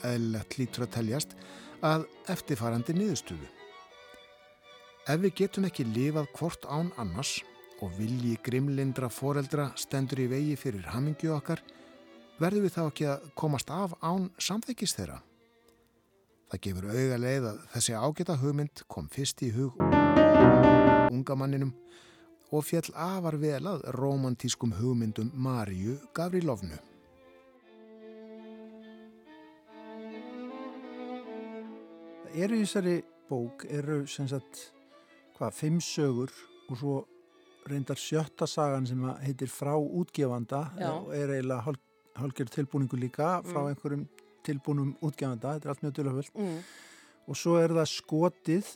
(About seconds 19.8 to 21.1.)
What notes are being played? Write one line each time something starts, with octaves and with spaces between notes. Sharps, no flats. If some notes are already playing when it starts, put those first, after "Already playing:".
Already playing: F#2 C#3 E3 G#3
D4
D#4
D4
C2 B2 G3 D#4
D4
D4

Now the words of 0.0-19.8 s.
eðlilegt lítur að teljast, að eftirfarandi niðurstöðu. Ef við getum ekki lifað hvort án annars og vilji grimlindra foreldra stendur í vegi fyrir hamingju okkar, verður við þá ekki að komast af án samþekist þeirra. Það gefur auga leið að þessi ágæta hugmynd kom fyrst í hug